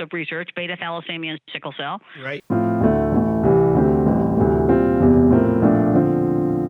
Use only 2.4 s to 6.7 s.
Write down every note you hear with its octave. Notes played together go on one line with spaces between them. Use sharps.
A2 F3 C4 F4
D2 D3 A3 E4
A1 A2 E3 A3
C2 C3 E3 G3
D2 D3 A3 C4 G4
A1 A2 E3 G3 C4
D2 C3 E3 A3
A#2 G3 C4 F4
E1 E2 C3
A2 F3 C4 E4 A#4
A#1 A#2 A3 D4
D3 F3 C4